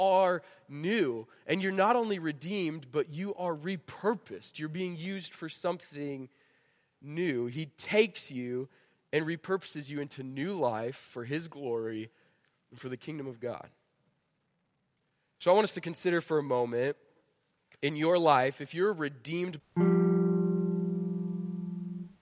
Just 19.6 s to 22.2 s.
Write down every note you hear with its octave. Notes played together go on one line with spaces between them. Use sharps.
F3 G3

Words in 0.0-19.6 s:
are new. And you're not only redeemed, but you are repurposed. You're being used for something new. He takes you and repurposes you into new life for his glory and for the kingdom of God. So I want us to consider for a moment in your life, if you're redeemed